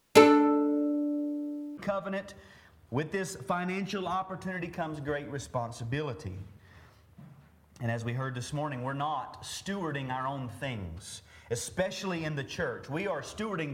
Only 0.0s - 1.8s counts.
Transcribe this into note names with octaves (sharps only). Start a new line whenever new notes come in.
D4 A4